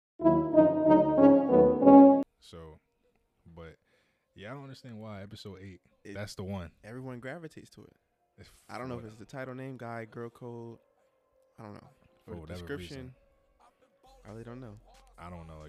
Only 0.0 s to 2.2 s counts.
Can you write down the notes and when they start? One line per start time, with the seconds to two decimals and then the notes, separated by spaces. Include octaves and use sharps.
0.21 D#2 D#3 F#3 A#3 E4
0.54 F#2 D3 F3 D#4
0.85 D2 D3 F#3 D#4
1.17 G#2 F3 G#3 C#4
1.49 D#2 D#3 F#3 A3 B3
1.82 E2 B2 G#3 C#4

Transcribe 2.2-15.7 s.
So, but yeah, I don't understand why episode eight. It, that's the one. Everyone gravitates to it. I don't know if it's the title name, guy, girl code. I don't know. For the description, reason. I really don't know. I don't know